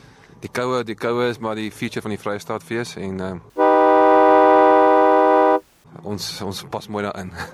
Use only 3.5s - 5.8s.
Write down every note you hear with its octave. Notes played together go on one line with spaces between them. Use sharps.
D#4 G4 B4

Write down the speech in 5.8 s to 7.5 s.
ons ons pas mooi daarin